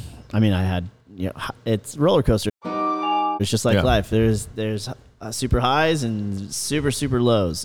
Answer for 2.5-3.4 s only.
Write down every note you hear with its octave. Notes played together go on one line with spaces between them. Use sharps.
G3 B3 D#4 D6
D#5 G#5 F7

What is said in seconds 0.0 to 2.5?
I mean, I had you know it's roller coaster.